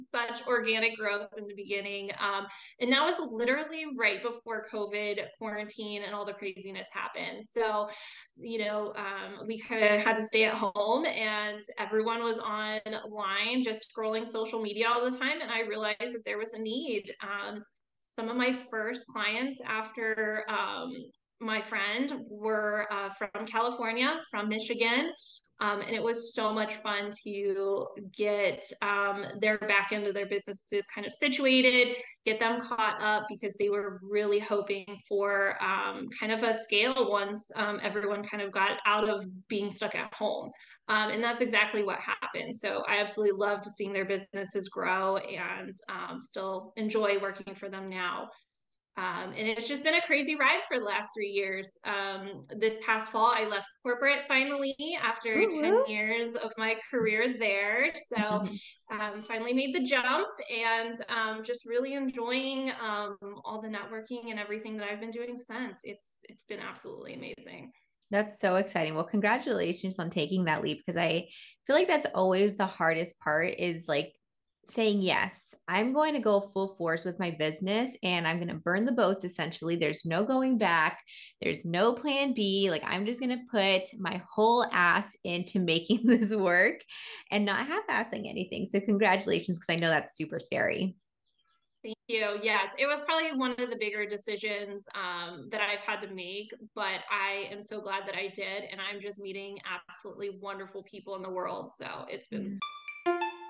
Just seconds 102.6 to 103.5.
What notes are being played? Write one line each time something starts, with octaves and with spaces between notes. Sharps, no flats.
D6
D7
F4
A5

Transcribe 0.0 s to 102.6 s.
such organic growth in the beginning. Um, and that was literally right before COVID quarantine and all the craziness happened. So, you know, um, we kind of had to stay at home and everyone was online just scrolling social media all the time. And I realized that there was a need. Um, some of my first clients after um, my friend were uh, from California, from Michigan. Um, and it was so much fun to get um, their back end of their businesses kind of situated, get them caught up because they were really hoping for um, kind of a scale once um, everyone kind of got out of being stuck at home. Um, and that's exactly what happened. So I absolutely loved seeing their businesses grow and um, still enjoy working for them now. Um, and it's just been a crazy ride for the last three years. Um, this past fall, I left corporate finally after Ooh. 10 years of my career there. So, um, finally made the jump and um, just really enjoying um, all the networking and everything that I've been doing since. It's it's been absolutely amazing. That's so exciting. Well, congratulations on taking that leap because I feel like that's always the hardest part is like saying yes i'm going to go full force with my business and i'm going to burn the boats essentially there's no going back there's no plan b like i'm just going to put my whole ass into making this work and not half-assing anything so congratulations because i know that's super scary Thank you. Yes, it was probably one of the bigger decisions um, that I've had to make, but I am so glad that I did. And I'm just meeting absolutely wonderful people in the world. So it's been mm.